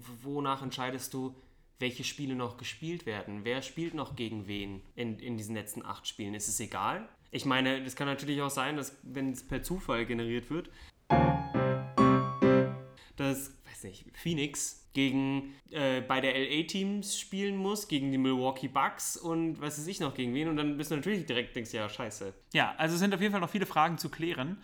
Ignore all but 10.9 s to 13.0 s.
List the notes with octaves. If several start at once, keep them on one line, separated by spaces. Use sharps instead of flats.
D#2 C#3 F3 A#3 G#5
C3 G3 C4
C3 G3 C4 C#6
C3 G3 C4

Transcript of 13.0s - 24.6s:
dass, weiß nicht, Phoenix gegen äh, beide LA-Teams spielen muss, gegen die Milwaukee Bucks und was weiß ich noch gegen wen und dann bist du natürlich direkt denkst, ja, scheiße. Ja, also es sind auf jeden Fall noch viele Fragen zu klären.